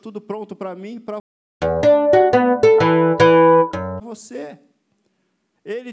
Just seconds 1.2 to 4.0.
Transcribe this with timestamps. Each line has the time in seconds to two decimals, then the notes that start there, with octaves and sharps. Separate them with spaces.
1.62 E2
1.83 D4
2.13 F#4
2.33 B3
2.63 A4
2.80 E3
3.20 E3
3.73 F#2